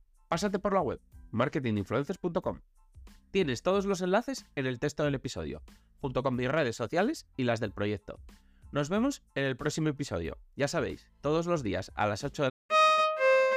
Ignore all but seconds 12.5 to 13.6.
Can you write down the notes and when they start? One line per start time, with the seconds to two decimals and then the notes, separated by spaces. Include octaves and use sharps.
12.71 D#5
13.18 C5